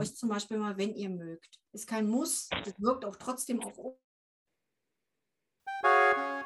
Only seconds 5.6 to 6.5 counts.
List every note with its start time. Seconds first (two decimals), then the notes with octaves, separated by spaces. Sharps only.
5.67 G5
5.84 F#4 G#4 C#5 F5 G#5
6.17 C#4 C#5